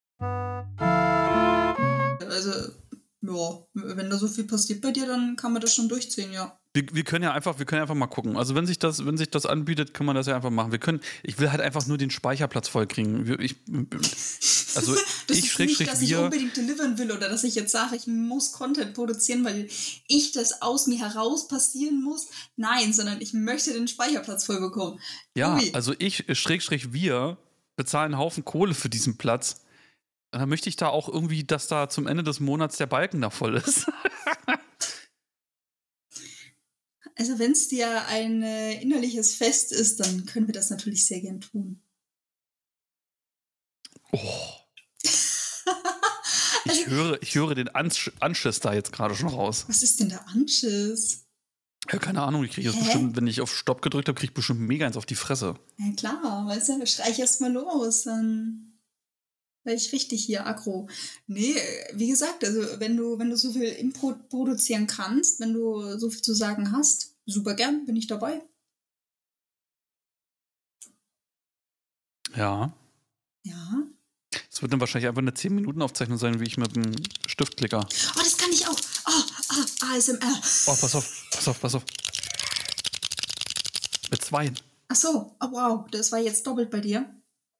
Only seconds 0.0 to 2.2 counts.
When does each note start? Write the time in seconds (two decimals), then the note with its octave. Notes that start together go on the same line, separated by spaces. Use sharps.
0.21 G2 B3
0.81 D2 F3 E4 A4 F5
1.30 D1 A3 F4
1.78 C3 A3 A#3 C#5